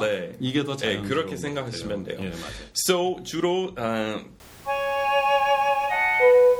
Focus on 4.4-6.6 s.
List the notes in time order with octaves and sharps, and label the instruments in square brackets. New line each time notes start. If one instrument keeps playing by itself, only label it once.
[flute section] C#5 G#5 C#6
D#5 F#5 A5
[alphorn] B4